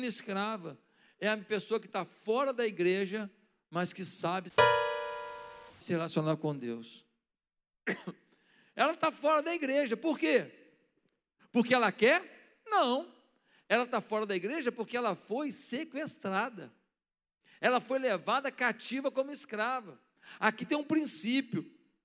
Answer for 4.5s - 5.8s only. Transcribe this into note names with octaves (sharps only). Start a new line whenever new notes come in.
A#4 B4 D5 G#5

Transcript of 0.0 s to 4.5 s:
escrava. É a pessoa que está fora da igreja, mas que sabe